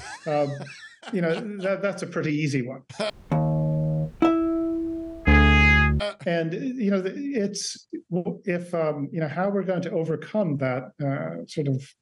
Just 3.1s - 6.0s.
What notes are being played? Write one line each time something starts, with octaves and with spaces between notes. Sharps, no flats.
D#2
E4 E5
D2 G#4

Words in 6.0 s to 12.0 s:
And you know, it's if um, you know how we're going to overcome that uh, sort of